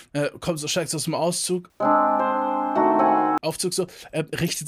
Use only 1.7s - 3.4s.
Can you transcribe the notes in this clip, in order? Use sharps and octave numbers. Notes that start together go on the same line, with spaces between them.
G#3 C4 D4
C5
D#3 A3 F#4
C4 F#5 G#5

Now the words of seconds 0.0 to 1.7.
äh, kommt so, steigt aus dem Auszug,